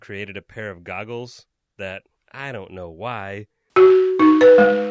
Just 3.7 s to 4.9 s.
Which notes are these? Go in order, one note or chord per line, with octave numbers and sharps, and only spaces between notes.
F#4
D#4
B4
G#3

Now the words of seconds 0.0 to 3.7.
created a pair of goggles that I don't know why